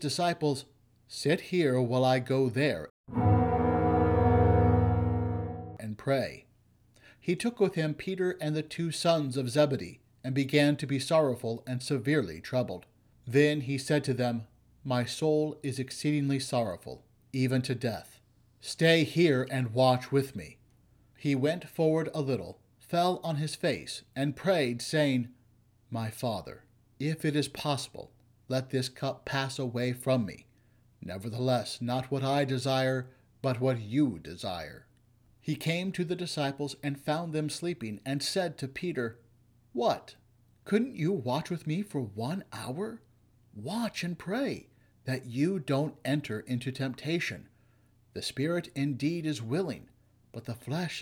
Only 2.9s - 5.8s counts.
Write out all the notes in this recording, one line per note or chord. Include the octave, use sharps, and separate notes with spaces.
E2 G#2 A#3 B3